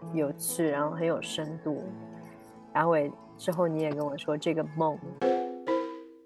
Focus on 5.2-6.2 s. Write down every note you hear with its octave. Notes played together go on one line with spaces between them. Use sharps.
C4 F4 G#4 B4 C5 F#5
E4 A#4 C5